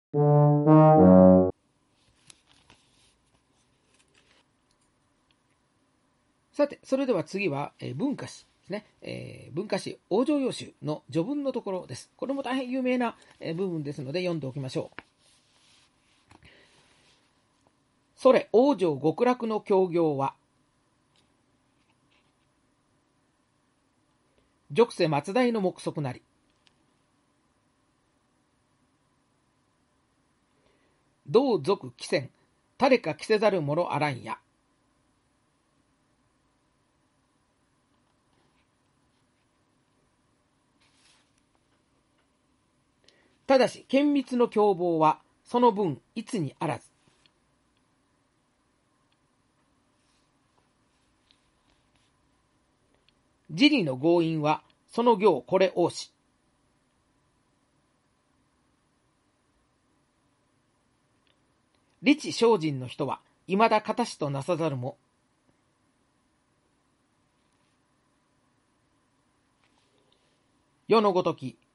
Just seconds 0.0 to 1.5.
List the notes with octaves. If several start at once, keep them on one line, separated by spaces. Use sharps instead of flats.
D3
D#3
F#2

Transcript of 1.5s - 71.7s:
さて、それでは次は、えー、文化史ですね。えー、文化史往生要集の序文のところです。これも大変有名な、えー、部分ですので読んでおきましょう。それ、王女極楽の協業は、俗世松代の目測なり。同族汽船、誰か着せざる者あらんや。ただし、厳密の凶暴は、その分、いつにあらず。自利の強引は、その行これ王し。理智精進の人は、未だ形となさざるも、世のごとき、